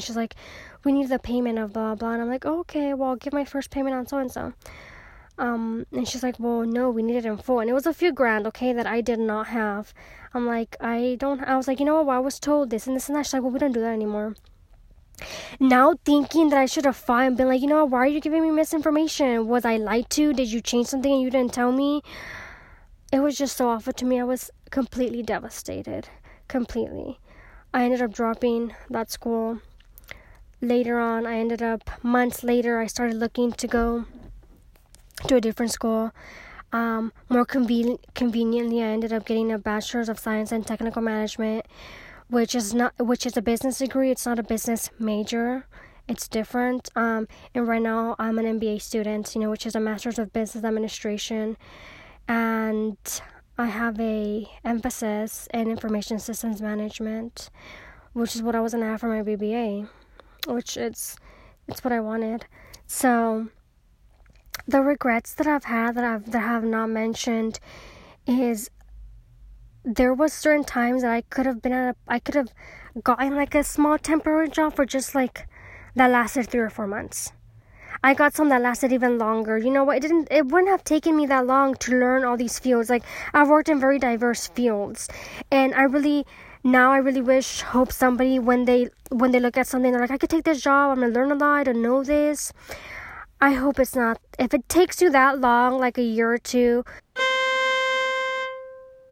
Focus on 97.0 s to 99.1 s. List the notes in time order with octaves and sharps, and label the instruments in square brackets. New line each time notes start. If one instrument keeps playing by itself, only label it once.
[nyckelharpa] C5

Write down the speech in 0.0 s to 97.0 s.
She's like, we need the payment of blah blah and i'm like okay well I'll give my first payment on so and so um and she's like well no we need it in full and it was a few grand okay that i did not have i'm like i don't i was like you know what well, i was told this and this and that she's like well we don't do that anymore now thinking that I should have fought and been like, you know, what, why are you giving me misinformation? Was I lied to? Did you change something and you didn't tell me? It was just so awful to me. I was completely devastated. Completely. I ended up dropping that school later on, I ended up months later, I started looking to go to a different school. Um, more conven- conveniently, I ended up getting a bachelor's of science and technical management, which is not which is a business degree. It's not a business major. It's different. Um, and right now, I'm an MBA student, you know, which is a master's of business administration, and I have a emphasis in information systems management, which is what I was gonna have for my BBA which it's it's what I wanted. So the regrets that I've had that I've that I have not mentioned is there was certain times that I could have been at a, I could have gotten like a small temporary job for just like that lasted three or four months. I got some that lasted even longer. You know what? It didn't it wouldn't have taken me that long to learn all these fields. Like I've worked in very diverse fields and I really now I really wish hope somebody when they when they look at something they're like I could take this job I'm gonna learn a lot I don't know this I hope it's not if it takes you that long like a year or two